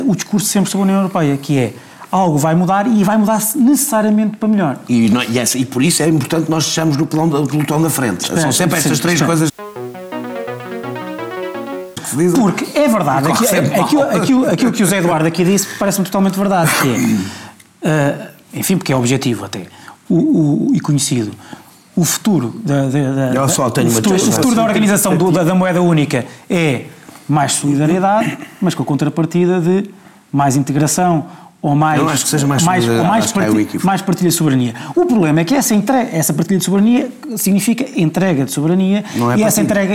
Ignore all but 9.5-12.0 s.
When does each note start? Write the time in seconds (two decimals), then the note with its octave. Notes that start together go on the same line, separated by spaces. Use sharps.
9.59 G#3
9.76 B2
9.94 F#3
10.12 B2 D#4
10.24 B3
10.30 F#3
10.35 A#3
10.47 B2 B3
10.60 B3
10.65 F#3
10.71 A#3
10.83 B2 C#4
10.95 D#4
11.01 F#3
11.07 D#4
11.18 A#2 E4
11.31 F#4
11.37 F#3
11.42 E4
11.54 A#2 C#4
11.67 C#4
11.72 F#3